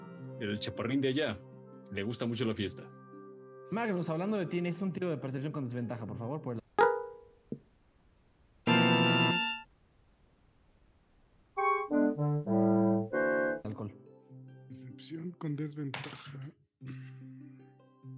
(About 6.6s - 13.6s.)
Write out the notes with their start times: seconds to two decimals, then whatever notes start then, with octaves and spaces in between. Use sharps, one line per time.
6.79 G#4 A#4 B4
8.67 B2 E3 F3 A#3 C4 A5 F6
11.58 G4 G#4 G5 C6 C#6
11.91 D3 G#3 B3 D4
12.17 D3
12.47 A2 G3
13.12 D3 E3 A#3 F#4 B4 C5